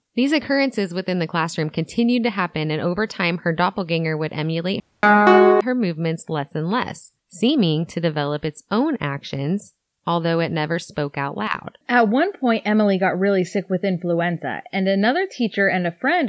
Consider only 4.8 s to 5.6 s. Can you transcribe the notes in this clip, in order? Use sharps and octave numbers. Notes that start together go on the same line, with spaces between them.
G#3
F#4